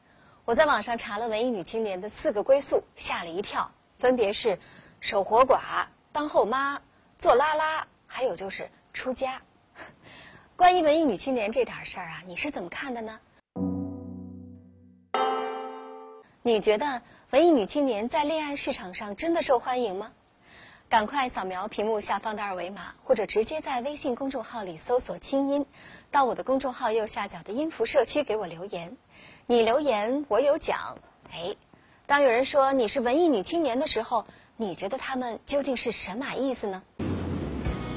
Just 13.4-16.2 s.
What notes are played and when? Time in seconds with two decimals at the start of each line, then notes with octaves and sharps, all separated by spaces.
13.56 F#2 B3
15.14 C4 A4 D6